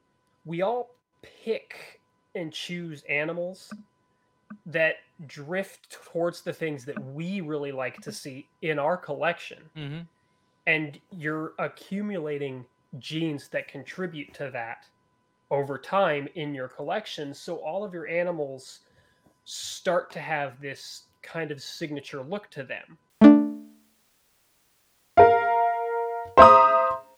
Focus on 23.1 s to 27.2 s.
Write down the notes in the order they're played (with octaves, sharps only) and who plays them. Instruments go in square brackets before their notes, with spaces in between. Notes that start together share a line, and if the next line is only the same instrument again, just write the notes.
[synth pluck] A3 D4
[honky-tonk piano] A#4 F5
C5 E5 A#5 D#6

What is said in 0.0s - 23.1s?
we all pick and choose animals that drift towards the things that we really like to see in our collection Mm-hmm. and you're accumulating genes that contribute to that over time in your collection. So all of your animals start to have this kind of signature look to them.